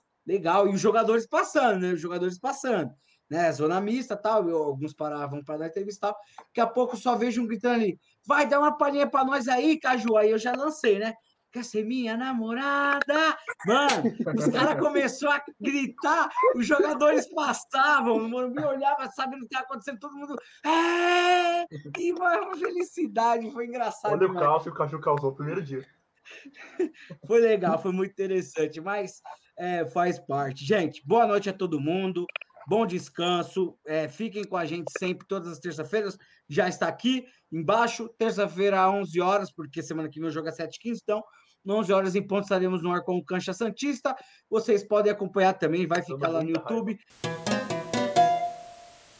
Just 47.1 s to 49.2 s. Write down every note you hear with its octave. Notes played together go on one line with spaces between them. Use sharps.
E3
G#3 C4
E3
G3 B3
E3 F5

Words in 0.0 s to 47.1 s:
legal, e os jogadores passando, né, os jogadores passando né? Zona mista tal. Eu, alguns paravam para dar entrevista tal. Daqui a pouco só vejo um gritando ali: vai dar uma palhinha para nós aí, Caju. Aí eu já lancei, né? Quer ser minha namorada? Mano, os caras começaram a gritar, os jogadores passavam, o Morumbi olhava, sabendo o que estava acontecendo, todo mundo. É! E uma felicidade, foi engraçado. Olha o caos que o Caju causou no primeiro dia. Foi legal, foi muito interessante, mas é, faz parte. Gente, boa noite a todo mundo bom descanso. É, fiquem com a gente sempre, todas as terças-feiras. Já está aqui embaixo, terça-feira, às 11 horas, porque semana que vem o jogo é 7h15, então, 11 horas em ponto, estaremos no ar com o Cancha Santista. Vocês podem acompanhar também, vai ficar lá no YouTube.